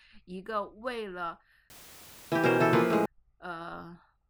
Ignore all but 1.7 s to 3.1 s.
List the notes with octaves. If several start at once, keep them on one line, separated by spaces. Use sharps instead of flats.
E3 G4
B2 C#4 A#4 C5
E3 A4
F3 A#3 F4 B4
A2 G#3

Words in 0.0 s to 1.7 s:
一个为了